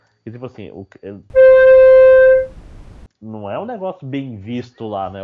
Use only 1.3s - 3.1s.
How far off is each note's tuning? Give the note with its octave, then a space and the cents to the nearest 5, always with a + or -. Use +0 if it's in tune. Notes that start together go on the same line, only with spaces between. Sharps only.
C5 -5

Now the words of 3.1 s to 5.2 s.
não é um negócio bem visto lá, né?